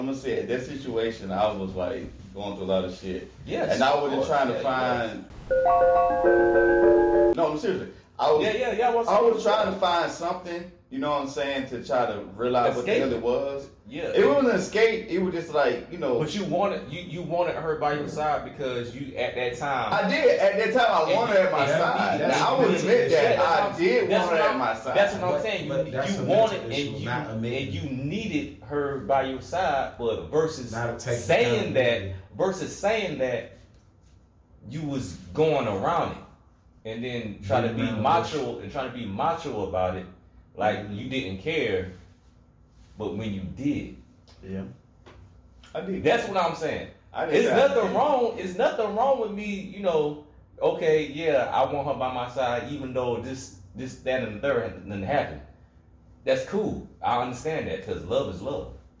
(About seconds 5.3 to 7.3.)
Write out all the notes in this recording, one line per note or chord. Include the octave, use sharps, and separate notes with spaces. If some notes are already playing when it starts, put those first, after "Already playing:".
C5
F5 A#5 C#6
C5
F5 A#5 C#6
D4
F4 A#4 C#5
D4
F4 A#4 C#5
D4
F4 A4 D5
D4
F4 A4 D5